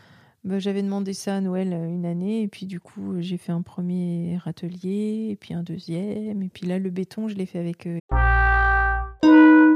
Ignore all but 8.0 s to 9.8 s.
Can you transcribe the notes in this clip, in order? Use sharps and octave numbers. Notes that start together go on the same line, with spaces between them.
A#1 G4
D#4 B4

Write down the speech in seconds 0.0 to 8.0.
Bah, J'avais demandé ça à Noël euh, une année, et puis du coup j'ai fait un premier atelier, et puis un deuxième, et puis là le béton je l'ai fait avec euh,